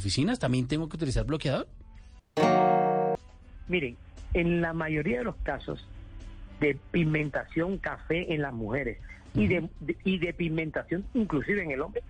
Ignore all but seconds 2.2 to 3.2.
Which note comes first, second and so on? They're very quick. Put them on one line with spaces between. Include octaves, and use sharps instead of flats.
D#3 F#3 A#3